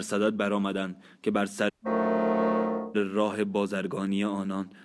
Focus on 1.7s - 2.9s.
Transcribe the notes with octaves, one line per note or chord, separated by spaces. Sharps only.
F#2 D3 D#3 F3 F#3 A3